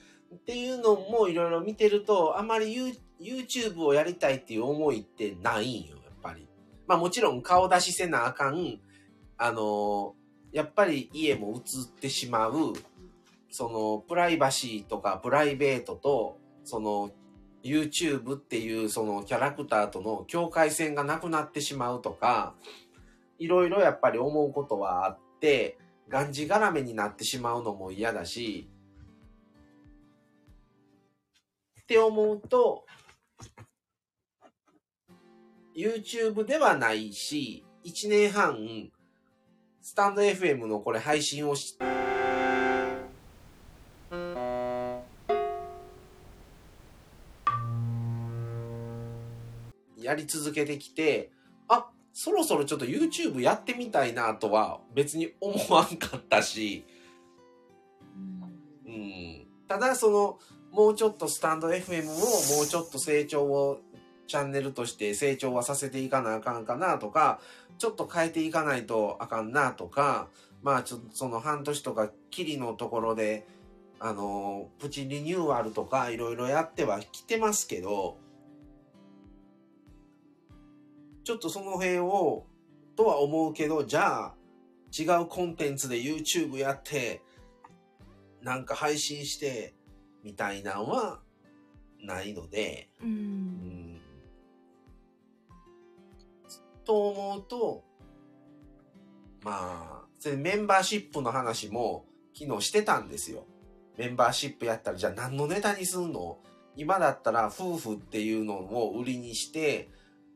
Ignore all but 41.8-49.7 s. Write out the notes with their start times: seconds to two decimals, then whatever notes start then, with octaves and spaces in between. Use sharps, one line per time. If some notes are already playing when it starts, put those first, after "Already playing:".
41.81 G2 C3 C4 F#4 G4
44.12 F3
44.35 B2
45.29 F#4 G#4 F5
47.47 A#2 D6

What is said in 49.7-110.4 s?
やり続けてきて、あ、そろそろちょっと YouTube やってみたいなとは別に思わんかったし、うんうん。ただその、もうちょっとスタンド FM をもうちょっと成長を チャンネルとして成長はさせていかなあかんかなとか、ちょっと変えていかないとあかんなとか、まあちょっとその半年とかきりのところで、あの、プチリニューアルとかいろいろやってはきてますけど、ちょっとその辺を、とは思うけど、じゃあ、違うコンテンツで YouTube やって、なんか配信して、みたいなのはないので、うん。と思うと、まあ、メンバーシップの話も昨日してたんですよ。メンバーシップやったら、じゃあ何のネタにすんの？今だったら夫婦っていうのを売りにして、